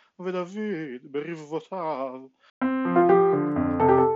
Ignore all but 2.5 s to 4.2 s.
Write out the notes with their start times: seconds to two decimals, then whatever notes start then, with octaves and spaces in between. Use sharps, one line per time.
2.61 C4
2.85 F3
2.96 F4
3.09 F3 G4
3.33 D3
3.56 F2
3.80 C3 A4
3.89 G4
3.98 A4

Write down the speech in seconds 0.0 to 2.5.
ודוד ברבבותיו,